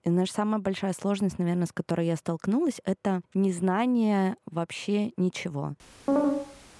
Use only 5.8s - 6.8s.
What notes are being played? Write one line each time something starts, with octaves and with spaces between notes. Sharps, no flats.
C#4
D4
C#4